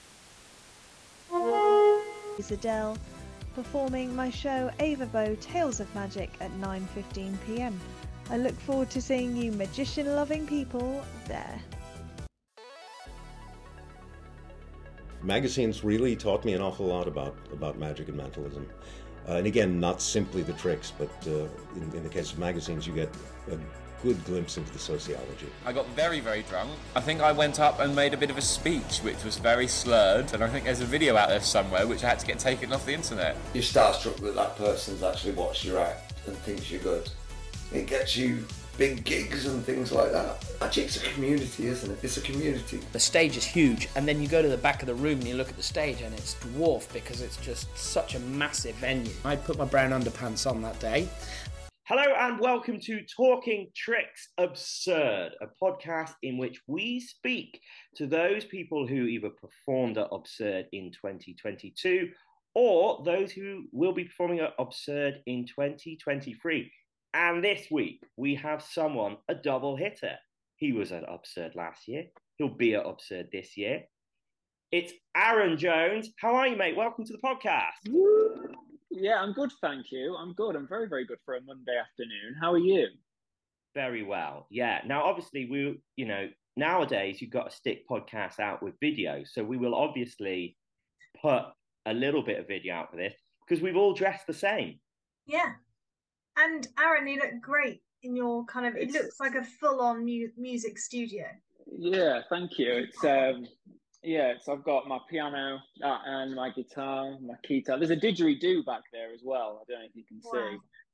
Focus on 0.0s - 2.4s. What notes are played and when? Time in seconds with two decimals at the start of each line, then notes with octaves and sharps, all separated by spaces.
1.32 F4
1.41 A#3
1.50 G#4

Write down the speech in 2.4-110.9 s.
Zédel, performing my show Ava Bow Tales of Magic at 9:15 p.m. I look forward to seeing you magician loving people there. magazines really taught me an awful lot about, about magic and mentalism. Uh, and again, not simply the tricks, but uh, in, in the case of magazines, you get a good glimpse into the sociology. I got very, very drunk. I think I went up and made a bit of a speech, which was very slurred, and I think there's a video out there somewhere which I had to get taken off the internet. You're starstruck that that person's actually watched your act and thinks you're good. It gets you big gigs and things like that. Magic's a community, isn't it? It's a community. The stage is huge, and then you go to the back of the room and you look at the stage, and it's dwarfed because it's just such a massive venue. I put my brown underpants on that day. Hello and welcome to Talking Tricks Absurd, a podcast in which we speak to those people who either performed at Absurd in 2022 or those who will be performing at Absurd in 2023. And this week we have someone, a double hitter. He was at Absurd last year. He'll be at Absurd this year. It's Arron Jones. How are you, mate? Welcome to the podcast. Yeah, I'm good, thank you. I'm good. I'm very, very good for a Monday afternoon. How are you? Very well. Yeah. Now, obviously, we, you know, nowadays you've got to stick podcasts out with video. So we will obviously put a little bit of video out for this because we've all dressed the same. Yeah. And Arron, you look great in your kind of, it looks like a full on mu- music studio. Yeah, thank you. It's um yeah, so I've got my piano uh, and my guitar, my guitar. There's a didgeridoo back there as well. I don't know if you can Wow. see.